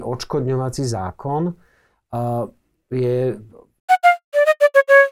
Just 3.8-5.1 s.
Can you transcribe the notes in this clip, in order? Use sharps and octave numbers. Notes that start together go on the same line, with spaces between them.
F#5
F5
D5
D#5
D5
C#5
C#5